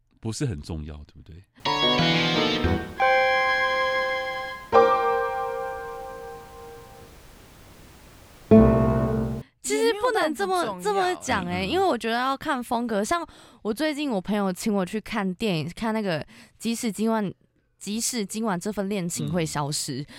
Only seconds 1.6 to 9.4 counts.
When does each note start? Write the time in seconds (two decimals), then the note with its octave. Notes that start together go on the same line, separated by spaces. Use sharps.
1.66 D3 C#5 A#5 B5
1.82 B2
1.99 E3 F#4 B4 F5
2.14 F3 G#5
2.35 A#3 D#4 A4
2.64 E2 G2 F#4 F#5 G6
3.00 C5 G5 C6 G#6
4.72 A#4 C5 G5 D6
8.51 C2 A#2 A3